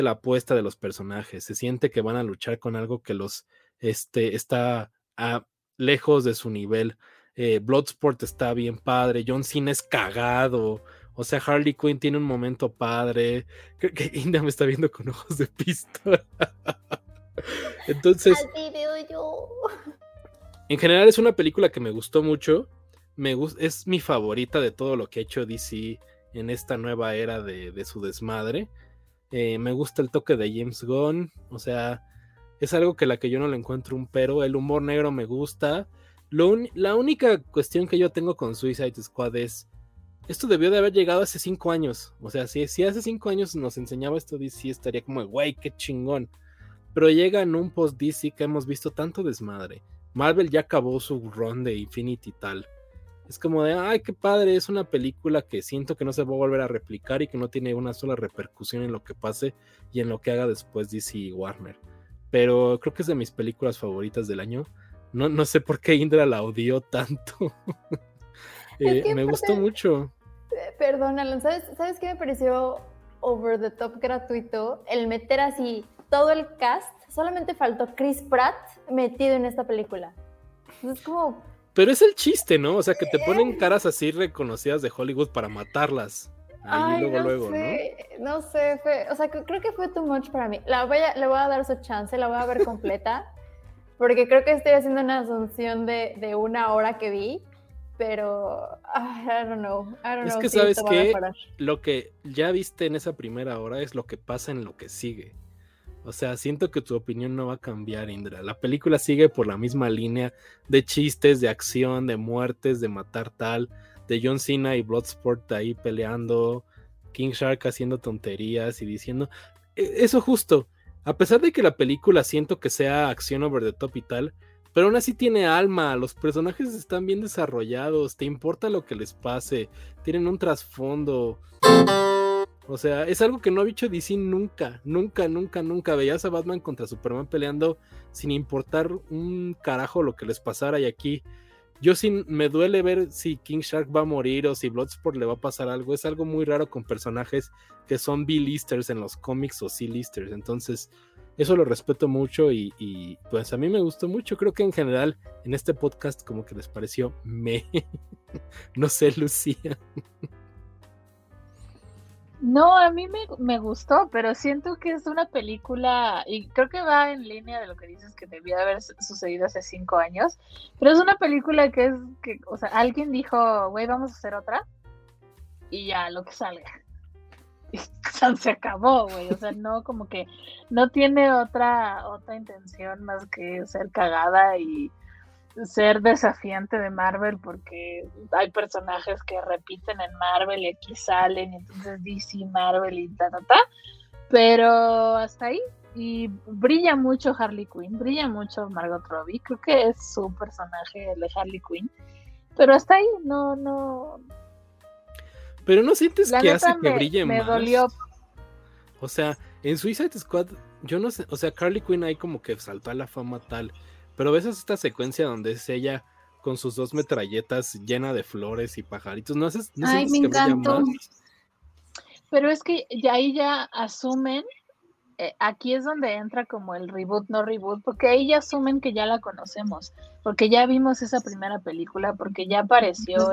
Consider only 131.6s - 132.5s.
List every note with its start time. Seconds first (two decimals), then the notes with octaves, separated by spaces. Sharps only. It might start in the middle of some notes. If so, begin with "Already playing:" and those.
131.63 A#1 C3 A4 C5 C6
131.87 G3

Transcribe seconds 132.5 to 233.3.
O sea, es algo que no ha dicho DC nunca, nunca, nunca, nunca. Veías a Batman contra Superman peleando sin importar un carajo lo que les pasara y aquí yo sí me duele ver si King Shark va a morir o si Bloodsport le va a pasar algo. Es algo muy raro con personajes que son B-listers en los cómics o C-listers. Entonces, eso lo respeto mucho y, pues a mí me gustó mucho. Creo que en general en este podcast como que les pareció me. no sé, Lucía. No, a mí me, gustó, pero siento que es una película, y creo que va en línea de lo que dices que debía haber sucedido hace cinco años, pero es una película que es, que, o sea, alguien dijo, güey, vamos a hacer otra, y ya, lo que salga. Se acabó, güey, o sea, no, como que no tiene otra, otra intención más que ser cagada y ser desafiante de Marvel porque hay personajes que repiten en Marvel y aquí salen, y entonces DC, Marvel y ta, ta, ta. Pero hasta ahí. Y brilla mucho Harley Quinn, brilla mucho Margot Robbie. Creo que es su personaje, el de Harley Quinn. Pero hasta ahí, no, no. Pero no sientes que hace que brille me más. dolió. O sea, en Suicide Squad, yo no sé, o sea, Harley Quinn ahí como que saltó a la fama tal pero ves esta secuencia donde es ella con sus dos metralletas llena de flores y pajaritos. No, haces, no Ay, me encantó. Pero es que ya ahí ya asumen, eh, aquí es donde entra como el reboot, no reboot, porque ahí ya asumen que ya la conocemos, porque ya vimos esa primera película, porque ya apareció